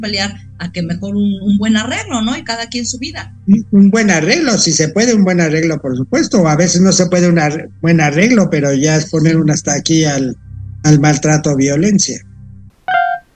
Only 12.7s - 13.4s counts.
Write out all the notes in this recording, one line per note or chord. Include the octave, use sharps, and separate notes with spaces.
F5 F#5 G6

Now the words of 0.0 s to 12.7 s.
pelear, a que mejor un, buen arreglo, ¿no? Y cada quien su vida. Un buen arreglo, si se puede, un buen arreglo, por supuesto. A veces no se puede un buen arreglo, pero ya es poner un hasta aquí al, al maltrato o violencia.